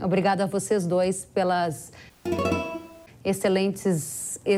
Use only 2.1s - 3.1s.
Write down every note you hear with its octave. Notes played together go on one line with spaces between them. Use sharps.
F4
E4
C#5
E5
E4